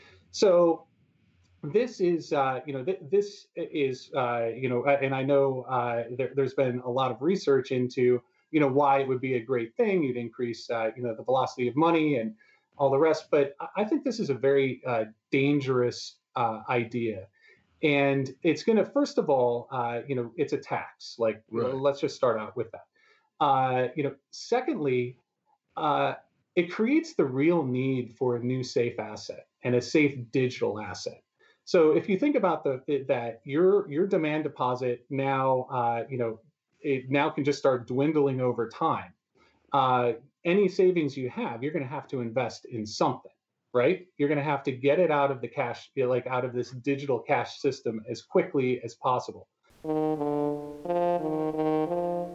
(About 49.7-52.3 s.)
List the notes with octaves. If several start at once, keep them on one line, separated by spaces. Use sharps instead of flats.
D#3
D3
F3
D#3
D#3
F3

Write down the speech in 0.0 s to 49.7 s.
So this is uh, you know th- this is uh, you know and I know uh, there, has been a lot of research into you know why it would be a great thing. You'd increase uh, you know the velocity of money and all the rest, but I think this is a very uh, dangerous idea and it's going to first of all uh, you know it's a tax like right. let's just start out with that uh, you know, secondly, uh, it creates the real need for a new safe asset and a safe digital asset. So if you think about the that your your demand deposit now, uh, you know, it now can just start dwindling over time. Uh, any savings you have, you're going to have to invest in something, right? You're going to have to get it out of the cash, like out of this digital cash system as quickly as possible.